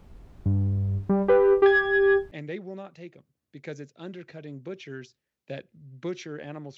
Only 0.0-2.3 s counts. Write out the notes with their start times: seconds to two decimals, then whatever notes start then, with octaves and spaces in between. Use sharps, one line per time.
0.46 G2
1.09 G3
1.28 G4 B4
1.62 G4 G#6